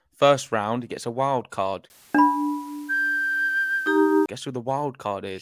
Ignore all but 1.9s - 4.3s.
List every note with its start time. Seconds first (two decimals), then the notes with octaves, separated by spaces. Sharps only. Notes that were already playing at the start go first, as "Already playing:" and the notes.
2.14 D4 B5
2.89 G6
3.86 D#4 G4 A#5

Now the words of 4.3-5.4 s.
Guess who the wild card is?